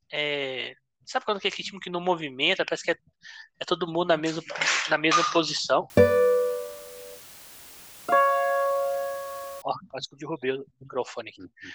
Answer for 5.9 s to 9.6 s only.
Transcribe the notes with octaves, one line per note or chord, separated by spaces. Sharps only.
B4 D5
C#5 F5